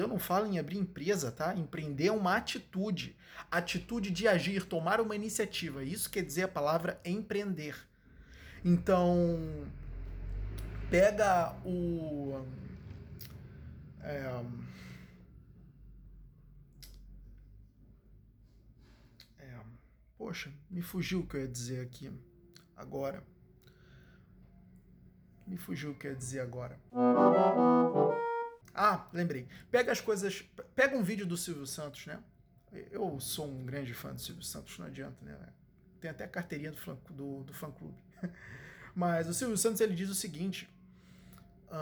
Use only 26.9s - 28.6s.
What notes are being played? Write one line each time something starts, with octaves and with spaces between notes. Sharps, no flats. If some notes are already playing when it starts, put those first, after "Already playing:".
B2 B3
E3 G3 B3 D4 F#4
F#3 G3 E5
E3 B3
D3 E3 G3
A#4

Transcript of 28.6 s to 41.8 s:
Ah, lembrei. Pega as coisas. Pega um vídeo do Silvio Santos, né? Eu sou um grande fã do Silvio Santos, não adianta, né? Tem até a carteirinha do, fã, do, do fã clube. Mas o Silvio Santos ele diz o seguinte: